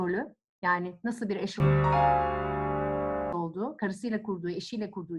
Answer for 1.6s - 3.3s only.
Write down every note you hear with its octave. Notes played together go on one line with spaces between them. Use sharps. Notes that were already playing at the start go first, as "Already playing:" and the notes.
Already playing: D2 D3 G3 C4
A#5
F5 G#5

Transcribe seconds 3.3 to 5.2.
olduğu, karısıyla kurduğu, eşiyle kurduğu